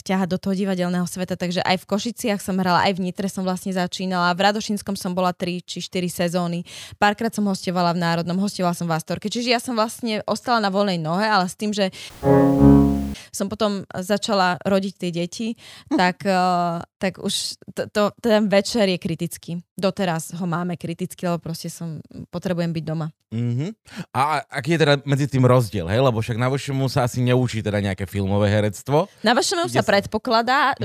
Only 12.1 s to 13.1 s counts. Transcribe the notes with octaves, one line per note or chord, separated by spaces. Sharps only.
F2 C#3
C#2 C#3